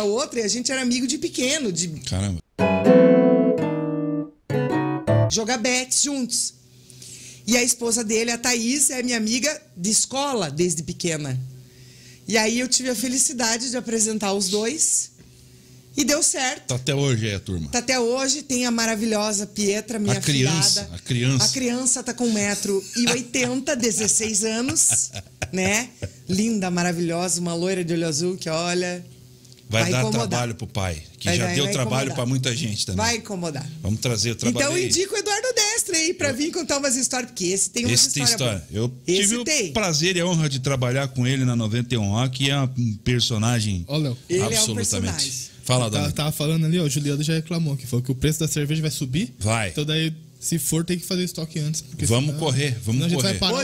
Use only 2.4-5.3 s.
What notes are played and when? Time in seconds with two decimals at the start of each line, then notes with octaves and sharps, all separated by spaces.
2.59 F#2 G3 B4 G#5
2.84 E3 F#3 A3 B3 C4 A4
3.58 D#3 D4
4.50 C#3 B3
4.70 C#3 D#4 F#4
5.07 D2 A2 D5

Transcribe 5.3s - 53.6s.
jogar bets juntos. E a esposa dele, a Thaís, é minha amiga de escola desde pequena. E aí eu tive a felicidade de apresentar os dois. E deu certo. Tá até hoje a turma. Tá até hoje. Tem a maravilhosa Pietra, minha a criança, filhada. A criança. A criança tá com 1,80m, 16 anos, né? Linda, maravilhosa, uma loira de olho azul que olha. Vai, vai dar incomodar. trabalho pro pai, que vai, já vai, deu trabalho para muita gente também. Vai incomodar. Vamos trazer o trabalho. Então eu indico o Eduardo Aí para vir contar umas histórias, porque esse tem uma esse história. Tem história. Eu esse tive tem. o prazer e a honra de trabalhar com ele na 91A, que é um personagem Ô, Léo. Ele absolutamente. É um personagem. Fala, Dona. Tava falando ali, ó, o Juliano já reclamou que falou que o preço da cerveja vai subir. Vai. Então daí se for, tem que fazer estoque antes. vamos senão, correr, vamos correr. Ô,